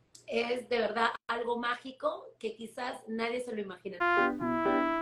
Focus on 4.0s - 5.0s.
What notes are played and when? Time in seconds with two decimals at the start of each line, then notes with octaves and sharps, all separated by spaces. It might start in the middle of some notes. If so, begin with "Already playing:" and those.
Already playing: F4
4.17 B3 D4 G4
4.41 B2 E4
4.65 B3 D4 G4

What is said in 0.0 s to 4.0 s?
es de verdad algo mágico que quizás nadie se lo imagina.